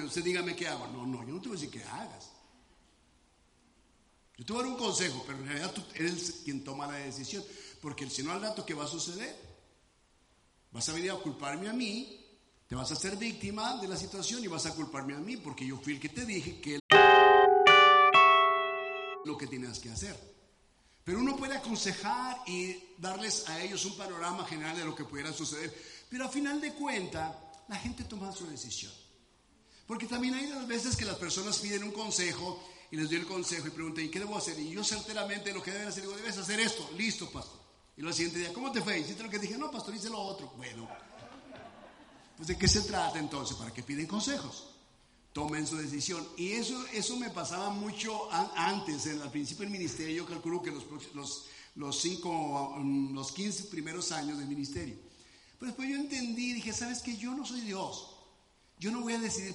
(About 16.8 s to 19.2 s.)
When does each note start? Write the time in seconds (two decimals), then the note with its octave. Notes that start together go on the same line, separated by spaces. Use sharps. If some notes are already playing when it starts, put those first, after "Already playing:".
16.92 G4 G#4 C5 D#5 F#5
17.67 D5 F#6 A6 B6
18.14 E5 C#6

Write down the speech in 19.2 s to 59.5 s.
lo que tienes que hacer. Pero uno puede aconsejar y darles a ellos un panorama general de lo que pudiera suceder. Pero a final de cuentas, la gente toma su decisión. Porque también hay veces que las personas piden un consejo y les doy el consejo y pregunté, ¿y qué debo hacer? Y yo certeramente lo que deben hacer, digo, debes hacer esto, listo, pastor. Y lo siguiente día, ¿cómo te fue? ¿Hiciste lo que dije? No, pastor, hice lo otro. Bueno, pues ¿de qué se trata entonces? ¿Para qué piden consejos? Tomen su decisión. Y eso, eso me pasaba mucho antes, en, al principio del ministerio, yo calculo que los, los, los, cinco, los 15 primeros años del ministerio. Pero después yo entendí, dije, ¿sabes qué? Yo no soy Dios. Yo no voy a decidir